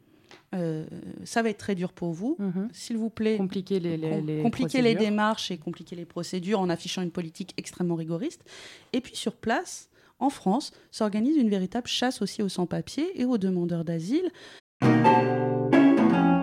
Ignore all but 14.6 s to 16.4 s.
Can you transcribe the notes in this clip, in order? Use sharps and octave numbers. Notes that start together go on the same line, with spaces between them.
B2 D#3 F#3 A#3 D#4
B2 D3 G4 C5 A5
C#4 E4 G4 C#5 E5
D#2 A2 B3
F2 C#4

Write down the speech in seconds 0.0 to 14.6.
Euh, ça va être très dur pour vous. S'il vous plaît, compliquer les, les, com- les compliquer les procédures. démarches et compliquer les procédures en affichant une politique extrêmement rigoriste. Et puis sur place, en France, s'organise une véritable chasse aussi aux sans-papiers et aux demandeurs d'asile,